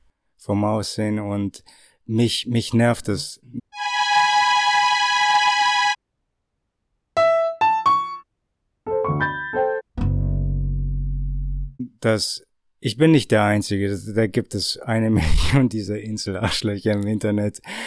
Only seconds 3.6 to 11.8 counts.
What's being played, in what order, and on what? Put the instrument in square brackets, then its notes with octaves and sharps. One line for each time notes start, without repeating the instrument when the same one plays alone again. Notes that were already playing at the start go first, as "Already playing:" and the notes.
[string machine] G#5 B5
[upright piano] E5
A5
C#6
A4 C5
D2 C#6
B5 G6 A6
A4 C5 G5
[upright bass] F#1 B3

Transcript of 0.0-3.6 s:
vom Aussehen und mich, mich nervt es,